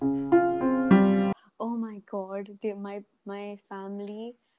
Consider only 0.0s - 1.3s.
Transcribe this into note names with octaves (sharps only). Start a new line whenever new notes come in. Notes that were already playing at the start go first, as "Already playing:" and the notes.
C#3
F4
C4
G3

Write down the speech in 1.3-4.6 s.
oh my god they, my my family